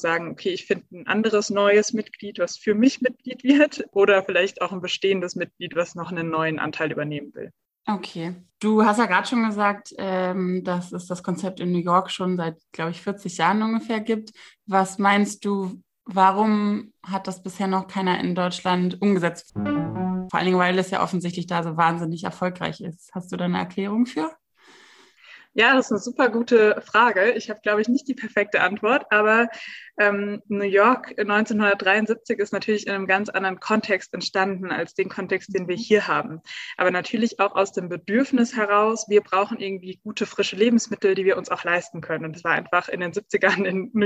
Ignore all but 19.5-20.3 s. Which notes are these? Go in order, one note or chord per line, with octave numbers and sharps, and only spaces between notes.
G#2
D4
E3
A2
F#3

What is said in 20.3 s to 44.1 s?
Vor allen Dingen, weil es ja offensichtlich da so wahnsinnig erfolgreich ist. Hast du da eine Erklärung für? Ja, das ist eine super gute Frage. Ich habe, glaube ich, nicht die perfekte Antwort, aber ähm, New York 1973 ist natürlich in einem ganz anderen Kontext entstanden als den Kontext, den wir hier haben. Aber natürlich auch aus dem Bedürfnis heraus, wir brauchen irgendwie gute, frische Lebensmittel, die wir uns auch leisten können. Und das war einfach in den 70ern in New